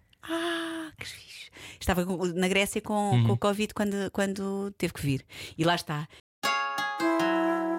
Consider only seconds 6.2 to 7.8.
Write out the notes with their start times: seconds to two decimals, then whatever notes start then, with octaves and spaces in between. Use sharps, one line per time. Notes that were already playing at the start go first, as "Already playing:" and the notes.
6.43 G#4 C#5 F5
6.78 G#4
7.00 E4 C5
7.19 F#3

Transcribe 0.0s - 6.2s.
Ah, que fixe. Estava na Grécia com, com o Covid quando, quando teve que vir. E lá está.